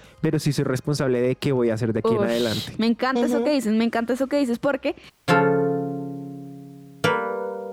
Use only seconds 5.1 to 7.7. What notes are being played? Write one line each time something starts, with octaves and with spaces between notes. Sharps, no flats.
C#3 F3 F4 A4
G3 A#3 B4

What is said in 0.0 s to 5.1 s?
pero sí soy responsable de qué voy a hacer de aquí en adelante. Me encanta eso que dices, me encanta eso que dices, porque